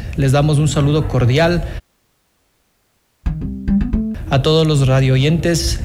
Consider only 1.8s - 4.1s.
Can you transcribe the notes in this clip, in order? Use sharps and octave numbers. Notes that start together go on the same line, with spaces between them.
D#3
C2
G3
B3
A3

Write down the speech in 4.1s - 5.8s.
a todos los radio oyentes.